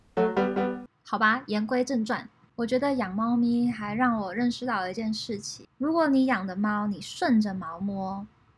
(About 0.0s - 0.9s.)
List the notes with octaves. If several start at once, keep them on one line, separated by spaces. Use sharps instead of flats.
F#3 A3
G3 B3
G3 B3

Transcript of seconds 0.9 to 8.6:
好吧，言归正传，我觉得养猫咪还让我认识到了一件事情：如果你养的猫，你顺着毛摸，